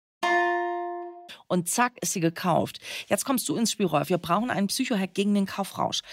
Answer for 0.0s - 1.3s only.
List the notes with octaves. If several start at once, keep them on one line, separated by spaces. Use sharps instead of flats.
F4 A#5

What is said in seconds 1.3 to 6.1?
Und zack, ist sie gekauft. Jetzt kommst du ins Spiel, Rolf. Wir brauchen einen Psychohack gegen den Kaufrausch.